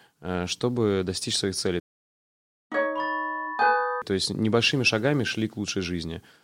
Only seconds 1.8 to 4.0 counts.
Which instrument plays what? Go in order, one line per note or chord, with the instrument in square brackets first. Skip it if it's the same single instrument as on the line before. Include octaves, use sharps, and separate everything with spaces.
[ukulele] D#4 C#5
[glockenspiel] B5 C#6 A6
[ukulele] B4 G#5 [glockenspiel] D#6 G6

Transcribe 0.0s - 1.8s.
э, чтобы достичь своих целей.